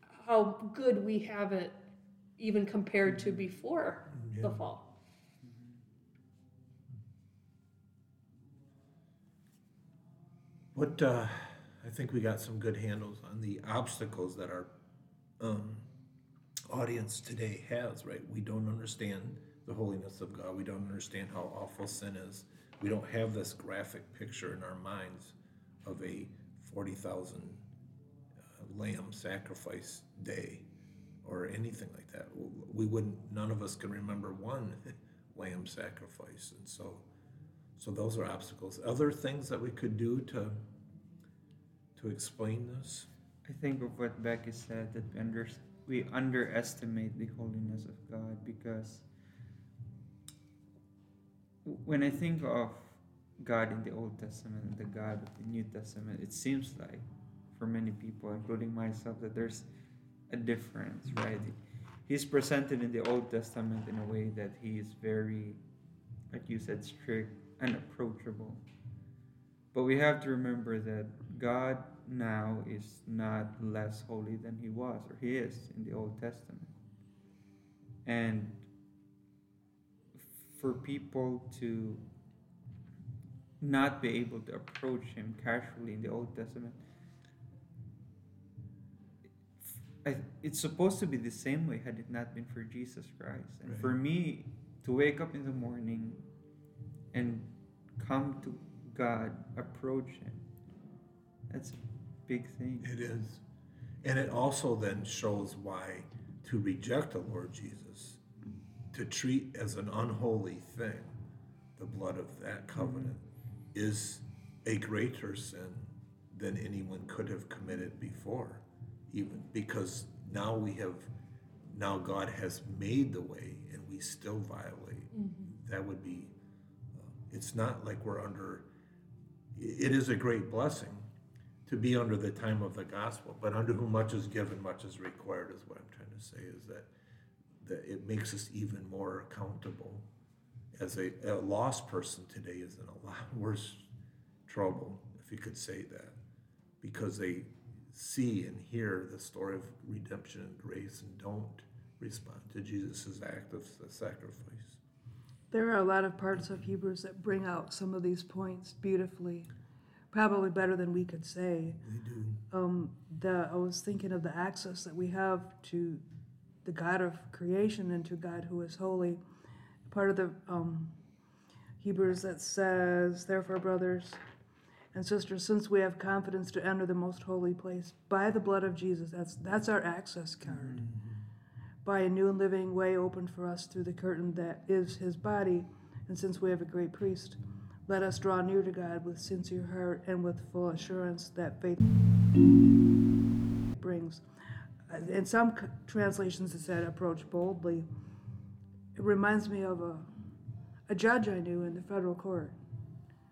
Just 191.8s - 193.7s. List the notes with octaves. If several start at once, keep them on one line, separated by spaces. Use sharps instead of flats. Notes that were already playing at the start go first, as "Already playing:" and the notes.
Already playing: A2 F3 A3
F#3 A#3 C#4 F4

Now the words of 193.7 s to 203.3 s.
brings. In some translations, it said, approach boldly. It reminds me of a, a judge I knew in the federal court.